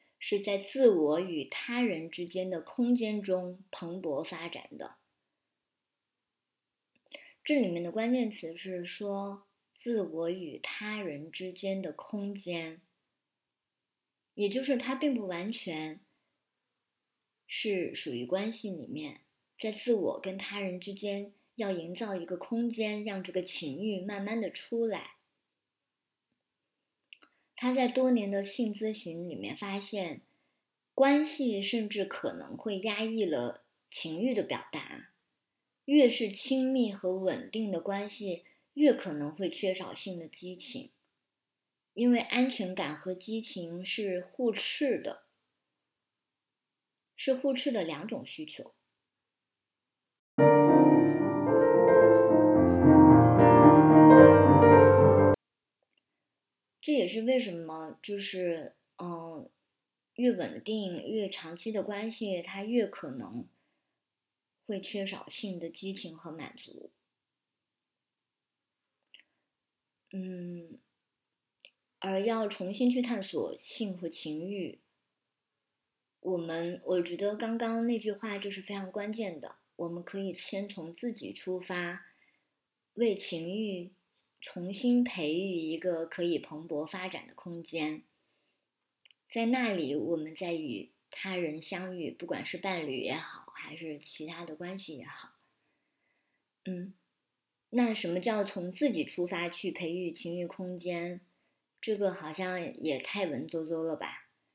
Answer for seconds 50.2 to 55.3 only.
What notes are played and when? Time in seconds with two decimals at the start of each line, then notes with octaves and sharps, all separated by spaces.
50.38 D3 A#4 D5
50.66 F3 C4 D#4
50.93 A2
51.20 G3 D4
51.47 A2 A4 C5
51.61 A#4
51.74 F3 A3 A#4
51.87 A4 C5
52.01 A2 A4 C5
52.28 F3 A3 D#4
52.55 F2
52.82 C3 D#3 A#3 D#4
53.09 A#2
53.36 G3 A#3 D4
53.63 D#3
53.90 A#3 D#4
54.10 C5
54.17 G2 A#4 D5
54.45 D3 G3 A#3 D4
54.62 A#4
54.71 G2 A4 C5
54.98 D3 G3 A4
55.18 C5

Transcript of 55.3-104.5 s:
这也是为什么，就是嗯。越稳定、越长期的关系，它越可能会缺少性的激情和满足。嗯，而要重新去探索性和情欲，我们我觉得刚刚那句话就是非常关键的。我们可以先从自己出发，为情欲重新培育一个可以蓬勃发展的空间。在那里，我们在与他人相遇，不管是伴侣也好，还是其他的关系也好，嗯，那什么叫从自己出发去培育情欲空间？这个好像也太文绉绉了吧，